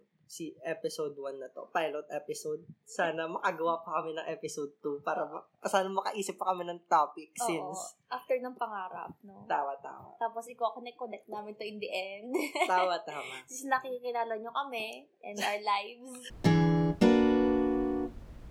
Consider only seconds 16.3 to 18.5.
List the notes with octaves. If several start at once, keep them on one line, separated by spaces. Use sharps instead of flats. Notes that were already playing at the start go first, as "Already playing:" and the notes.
D3 E3 G#4
A#3 D4 F#4 B4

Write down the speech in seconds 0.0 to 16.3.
si episode 1 na to, pilot episode. Sana makagawa pa kami ng episode 2 para ma- sana makaisip pa kami ng topic Oo. since After ng pangarap, no? tawa tawa. Tapos, i-connect-connect namin to in the end. Tawa tama. Tapos, nakikilala nyo kami and our lives.